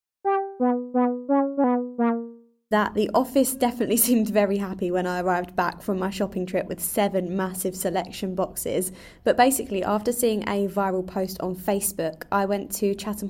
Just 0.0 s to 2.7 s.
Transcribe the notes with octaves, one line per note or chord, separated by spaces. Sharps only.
G4
B3
B3
C#4
C#4
B3
A#3